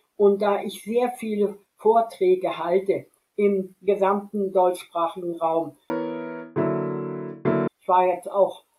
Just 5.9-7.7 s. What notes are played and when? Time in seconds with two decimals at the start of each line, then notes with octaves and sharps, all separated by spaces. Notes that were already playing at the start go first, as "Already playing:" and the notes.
Already playing: E3 B3 E4 A#4 C#5
6.56 D3 F#3 A#3 E4
7.45 D3 F#3 A#3 E4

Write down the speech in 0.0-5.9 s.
Und da ich sehr viele Vorträge halte, im gesamten deutschsprachigen Raum.